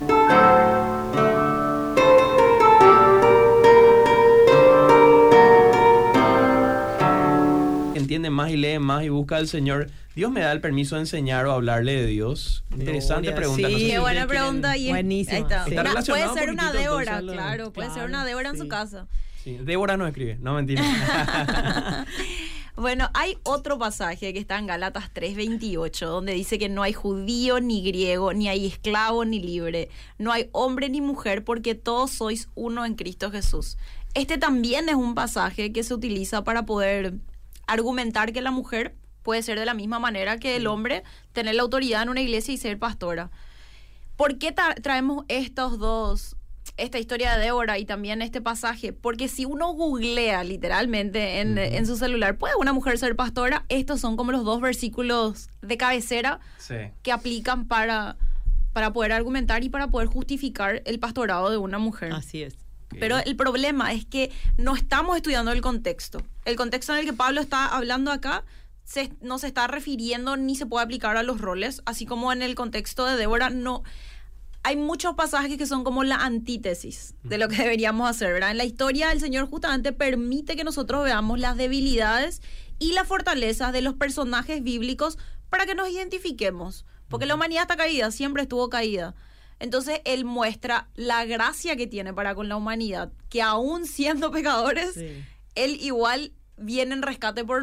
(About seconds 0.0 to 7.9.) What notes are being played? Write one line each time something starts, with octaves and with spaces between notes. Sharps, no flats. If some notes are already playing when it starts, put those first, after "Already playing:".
Already playing: D3 A3
A4
A2 F#3 A3 C5
D3 A3
A2 A3 C5
C5
A#4
A4
A#2 G3 G4
A#4
A#2 G3 A#4
A#4
D3 G3 C5
A#4
A#2 F#3 A3 A#4
A#4
A2 G3 C4
D3 F#3 A3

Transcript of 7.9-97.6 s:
entiende más y lee más y busca al Señor, ¿Dios me da el permiso de enseñar o hablarle de Dios? Interesante pregunta. sí. No sé si Qué buena pregunta. Y Buenísima, Ahí está. sí. Está Una- relacionado puede ser un una Débora, lo- claro. Puede ser Claro, una Débora en sí. su casa. Sí, Débora no escribe, no mentira. Bueno, hay otro pasaje que está en Galatas 3:28, donde dice que no hay judío ni griego, ni hay esclavo ni libre, no hay hombre ni mujer, porque todos sois uno en Cristo Jesús. Este también es un pasaje que se utiliza para poder argumentar que la mujer puede ser de la misma manera que el hombre, tener la autoridad en una iglesia y ser pastora. ¿Por qué tra- traemos estos dos, esta historia de Débora y también este pasaje? Porque si uno googlea literalmente en, en su celular, ¿puede una mujer ser pastora? Estos son como los dos versículos de cabecera sí. que aplican para, para poder argumentar y para poder justificar el pastorado de una mujer. Así es. Pero el problema es que no estamos estudiando el contexto. El contexto en el que Pablo está hablando acá se- no se está refiriendo ni se puede aplicar a los roles, así como en el contexto de Débora no... Hay muchos pasajes que son como la antítesis de lo que deberíamos hacer, ¿verdad? En la historia el Señor justamente permite que nosotros veamos las debilidades y las fortalezas de los personajes bíblicos para que nos identifiquemos. Porque la humanidad está caída, siempre estuvo caída. Entonces Él muestra la gracia que tiene para con la humanidad, que aún siendo pecadores, Sí. Él igual viene en rescate por